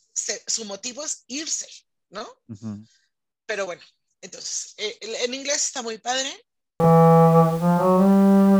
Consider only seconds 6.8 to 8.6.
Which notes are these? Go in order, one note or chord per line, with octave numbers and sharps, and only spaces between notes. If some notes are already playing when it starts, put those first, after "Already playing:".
Already playing: E3
F3
F#3
G3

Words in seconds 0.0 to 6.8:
se, su motivo es irse, ¿no? Uh -huh. Pero bueno, entonces, eh, en inglés está muy padre